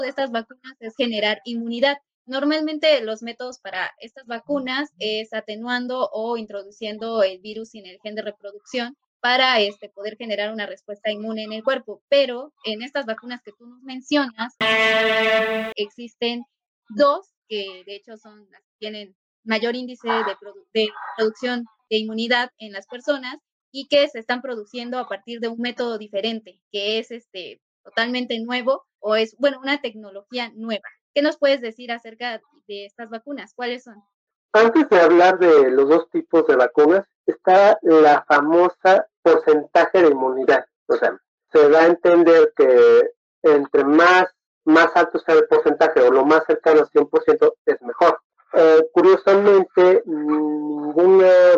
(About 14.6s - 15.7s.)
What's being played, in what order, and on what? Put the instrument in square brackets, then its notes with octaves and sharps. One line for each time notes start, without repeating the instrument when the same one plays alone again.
[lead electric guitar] A3